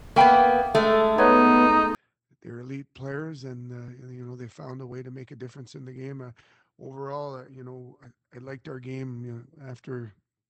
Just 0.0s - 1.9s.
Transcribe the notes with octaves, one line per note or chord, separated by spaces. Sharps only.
A#3 B3 E5 G5 B5
G#3 A3
B3 D#4 B4 C#5